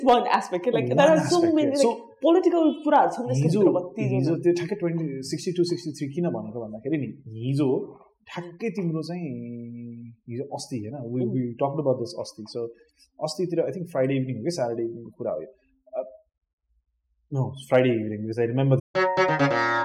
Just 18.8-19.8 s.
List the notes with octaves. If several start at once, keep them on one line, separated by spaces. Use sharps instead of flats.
F#3
F#3
D#3
C#3
A#2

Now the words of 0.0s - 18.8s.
one aspect. Like One there are so many like political कुराहरू छन् हिजो त्यो ठ्याक्कै twenty sixty two sixty three किन भनेको भन्दाखेरि नि हिजो ठ्याक्कै तिम्रो चाहिँ हिजो अस्ति होइन we we talk about this अस्ति सो अस्तितिर आई थिङ्क फ्राइडे इभिनिङ हो कि स्याटरडे इभिनिङको कुरा हो यो no Friday evening because I remember